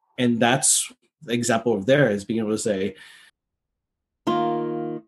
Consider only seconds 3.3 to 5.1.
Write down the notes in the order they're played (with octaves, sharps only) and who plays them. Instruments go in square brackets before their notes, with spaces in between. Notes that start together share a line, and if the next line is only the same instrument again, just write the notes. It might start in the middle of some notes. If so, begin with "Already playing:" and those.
[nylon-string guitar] D#3 A#3 F4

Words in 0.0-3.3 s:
And that's the example of there is being able to say,